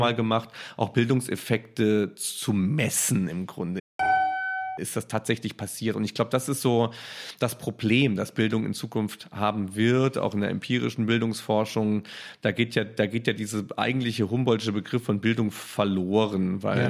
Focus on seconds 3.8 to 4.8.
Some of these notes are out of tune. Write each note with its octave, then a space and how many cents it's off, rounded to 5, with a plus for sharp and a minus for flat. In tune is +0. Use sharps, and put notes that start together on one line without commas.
F#5 +35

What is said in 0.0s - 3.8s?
mal gemacht, auch Bildungseffekte zu messen im Grunde.